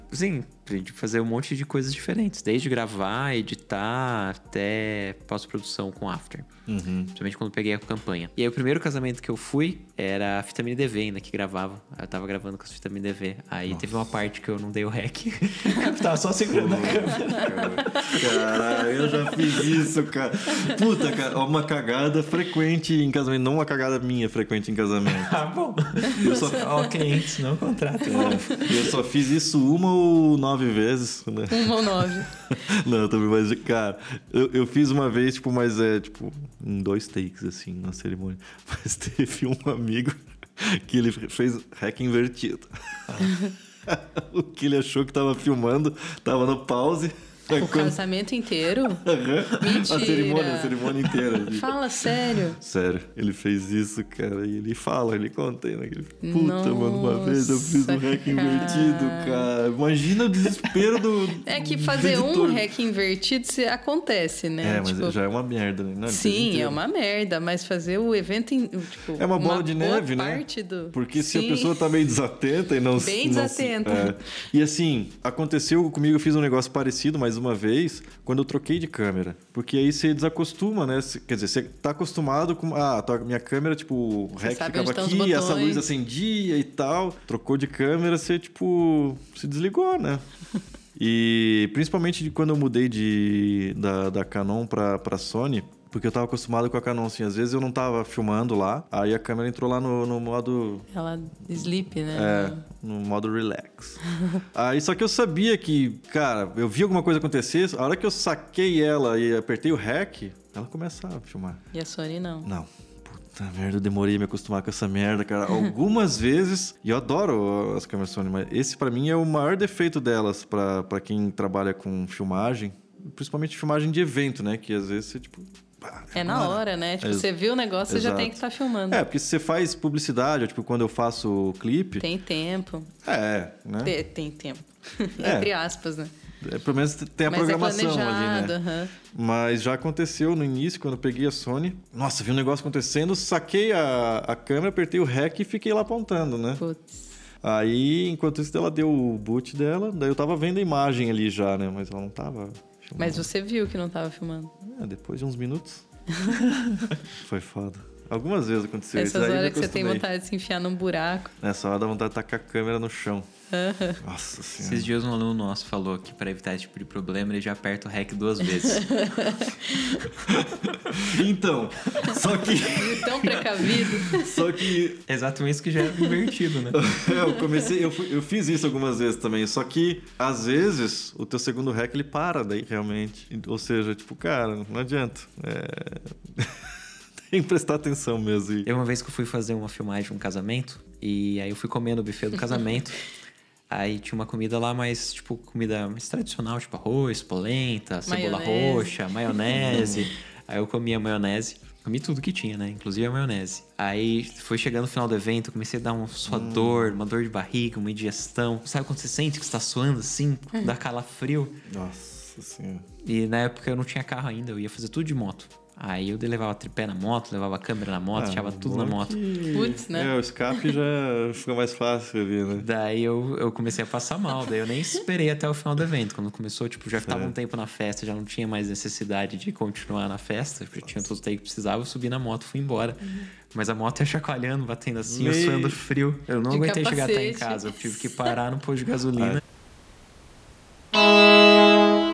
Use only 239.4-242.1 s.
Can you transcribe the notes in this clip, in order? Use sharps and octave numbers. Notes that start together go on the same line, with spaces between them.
G#3 E4 E6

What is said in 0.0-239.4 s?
Sim, a gente fazer um monte de coisas diferentes. Desde gravar, editar, até pós-produção com after. Uhum. Principalmente quando eu peguei a campanha. E aí o primeiro casamento que eu fui era a Vitamina DV ainda, que gravava. Eu tava gravando com a Vitamina DV. Aí teve uma parte que eu não dei o rec. eu tava só segurando a câmera. Caralho, eu já fiz isso, cara. Puta, cara, uma cagada frequente em casamento. Não uma cagada minha frequente em casamento. ah, bom. Eu só, Ó, clientes, não contrato. é, eu só fiz isso uma ou nove vezes, né? Uma ou nove. Não, também, mas, cara, eu, eu fiz uma vez, tipo, mas é, tipo, em dois takes, assim, na cerimônia. Mas teve um amigo que ele fez hack invertido. o que ele achou que tava filmando, tava no pause. O casamento inteiro? A cerimônia, a cerimônia inteira. Fala sério. Sério, ele fez isso, cara, e ele fala, ele conta aí, né? ele- Puta, Nossa, mano, uma vez eu fiz um hack cara. invertido, cara. Imagina o desespero do. É que fazer um editor. rec invertido se acontece, né? É, mas Tipo, já é uma merda, né? Não, Sim, é uma merda, mas fazer o evento tipo, É uma bola de boa neve, né? do... Porque se a Sim. pessoa tá meio desatenta e não Bem não desatenta. é. E assim, aconteceu comigo, eu fiz um negócio parecido mais uma vez, quando eu troquei de câmera. Porque aí você desacostuma, né? Quer dizer, você tá acostumado com. Ah, minha câmera, tipo, o rec ficava aqui, essa luz acendia e tal. Trocou de câmera, você, tipo, se desligou, né? E principalmente de quando eu mudei de, da, da Canon pra, pra Sony, porque eu tava acostumado com a Canon, assim, às vezes eu não tava filmando lá, aí a câmera entrou lá no, no modo Ela sleep, né? é, no modo relax. Aí só que eu sabia que, cara, eu vi alguma coisa acontecer, a hora que eu saquei ela e apertei o REC, ela começa a filmar. E a Sony não. Não. Puta merda, eu demorei a me acostumar com essa merda, cara. Algumas vezes, e eu adoro as câmeras Sony, mas esse pra mim é o maior defeito delas pra quem trabalha com filmagem, principalmente filmagem de evento, né? Que às vezes você, tipo. Pá, É na agora. hora, né? Tipo, você viu o negócio, você já Exato. tem que estar filmando. É, porque se você faz publicidade, ou, tipo, quando eu faço clipe. Tem tempo. É, né? Tem, tem tempo. É. Entre aspas, né? É, pelo menos tem a Mas programação é ali, né? aham. Mas já aconteceu no início, quando eu peguei a Sony. Nossa, vi um negócio acontecendo, saquei a, a câmera, apertei o REC e fiquei lá apontando, né? Putz. Aí, enquanto isso, ela deu o boot dela, daí eu tava vendo a imagem ali já, né? Mas ela não tava. Mas você viu que não tava filmando. É, depois de uns minutos. Foi foda. Algumas vezes aconteceu isso. Essas eu me horas que você tem vontade de se enfiar num buraco. Nessa hora dá vontade de tacar a câmera no chão. Nossa senhora. Esses dias um aluno nosso falou que pra evitar esse tipo de problema, ele já aperta o REC duas vezes. Então, só que. Tão precavido. Só que Exatamente isso que já é invertido, né? É, eu comecei, eu, fui- eu fiz isso algumas vezes também, só que às vezes o teu segundo rec ele para daí realmente. Ou seja, tipo, cara, não adianta. É... Tem que prestar atenção mesmo. E... Teve uma vez que eu fui fazer uma filmagem de um casamento, e aí eu fui comer no buffet do casamento. Aí tinha uma comida lá mais, tipo, comida mais tradicional, tipo arroz, polenta, cebola Maionese. roxa, maionese. aí eu comi a maionese. Comi tudo que tinha, né? Inclusive a maionese. Aí foi chegando no final do evento, comecei a dar uma suador, uma dor de barriga, uma indigestão. Sabe quando você sente que você tá suando assim? Dá calafrio. Nossa senhora. E na época eu não tinha carro ainda, eu ia fazer tudo de moto. Aí eu levava tripé na moto, levava a câmera na moto, Ah, deixava tudo na moto. que- Putz, né? É, o escape já fica mais fácil ali, né? Daí eu, eu comecei a passar mal, daí eu nem esperei até o final do evento. Quando começou, tipo, já estava É. um tempo na festa, já não tinha mais necessidade de continuar na festa, porque tinha todo o tempo que precisava, eu subi na moto fui embora. Mas a moto ia chacoalhando, batendo assim, eu Meio- suando frio. Eu não De aguentei chegar até em capacete. casa, eu tive que parar no posto de Ah, gasolina.